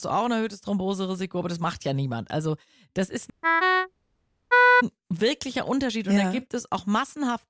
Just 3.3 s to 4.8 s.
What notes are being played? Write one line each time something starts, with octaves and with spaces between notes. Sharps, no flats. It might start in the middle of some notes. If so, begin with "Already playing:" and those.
E4
F#4
B4